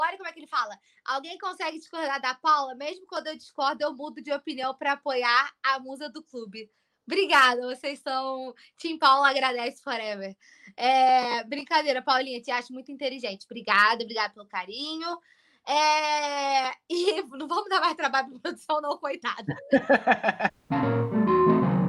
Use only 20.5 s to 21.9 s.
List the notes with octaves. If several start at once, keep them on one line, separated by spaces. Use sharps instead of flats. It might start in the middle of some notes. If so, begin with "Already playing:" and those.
D#2 C3 C#4 F5 A5
A#2 A#3 C#4 A#4 C#5
G3 A3 A4
E2 F#4 C6
E3 A3 C4 F#4 A4 D#5
D#2 C#3 F#3 C5 G#5